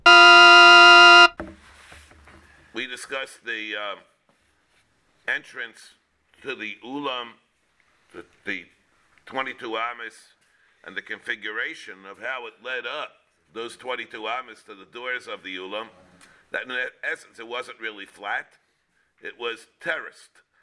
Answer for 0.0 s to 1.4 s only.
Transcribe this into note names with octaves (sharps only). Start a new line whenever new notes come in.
F4 F5 B5 D#6 F6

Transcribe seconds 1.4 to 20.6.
We discussed the um, entrance to the Ulam, the, the 22 Amis, and the configuration of how it led up those 22 Amis to the doors of the Ulam. That in essence, it wasn't really flat; it was terraced